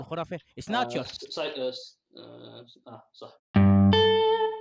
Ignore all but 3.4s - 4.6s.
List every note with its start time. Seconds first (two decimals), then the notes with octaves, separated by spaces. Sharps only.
3.56 G2
3.93 A4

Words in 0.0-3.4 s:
الخرافية آه Snatcher. آه, آه, آه صح